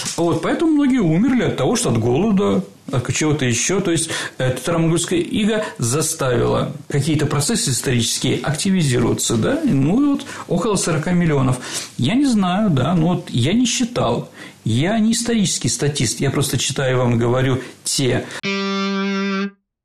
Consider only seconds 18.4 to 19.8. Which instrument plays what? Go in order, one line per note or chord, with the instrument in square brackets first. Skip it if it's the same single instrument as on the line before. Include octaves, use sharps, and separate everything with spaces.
[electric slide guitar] G3